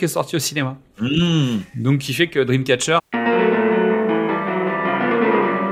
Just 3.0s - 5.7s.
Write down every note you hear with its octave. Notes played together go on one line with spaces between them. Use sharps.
A#2
A#3
F#3
A3
A#2 A3
F#3
G2
E3
G2 G3
E3 F#3
F2 G3
C#3 F3
F2 B3
A#3
C#3 F3 A3
G#3
F#2 G3